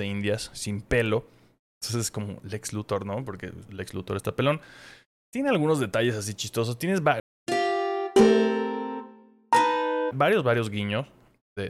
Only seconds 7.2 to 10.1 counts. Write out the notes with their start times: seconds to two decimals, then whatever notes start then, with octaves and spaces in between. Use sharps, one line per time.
7.48 F4 G4
8.16 A3 C4 G4 A4 A#4
9.53 D#4 B4 A5 A#5